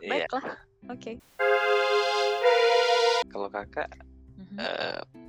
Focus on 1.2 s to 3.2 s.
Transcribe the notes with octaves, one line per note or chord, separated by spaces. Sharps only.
G#4 C5 F5
A#4 B4 F5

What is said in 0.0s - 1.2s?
Iya. Baiklah. Oke.